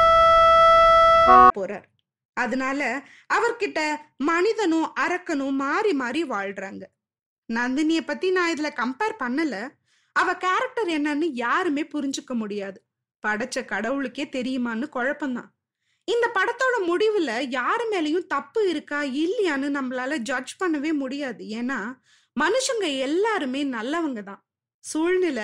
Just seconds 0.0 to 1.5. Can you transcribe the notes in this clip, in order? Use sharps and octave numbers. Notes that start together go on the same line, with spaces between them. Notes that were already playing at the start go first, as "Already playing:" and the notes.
Already playing: E5
B3 F#4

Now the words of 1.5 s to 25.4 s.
போறார். அதனால அவர்கிட்ட மனிதனும் அரக்கனும் மாறி மாறி வாழ்றாங்க. நந்தினிய பத்தி நான் இதுல கம்பேர் பண்ணல. அவ கேரக்டர் என்னன்னு யாருமே புரிஞ்சுக்க முடியாது. படைச்ச கடவுளுக்கே தெரியுமான்னு குழப்பம்தான். இந்த படத்தோட முடிவுல யாரு மேலயும் தப்பு இருக்கா இல்லையான்னு நம்மளால ஜட்ஜ் பண்ணவே முடியாது. ஏன்னா மனுஷங்க எல்லாருமே நல்லவங்க தான். சூழ்நிலை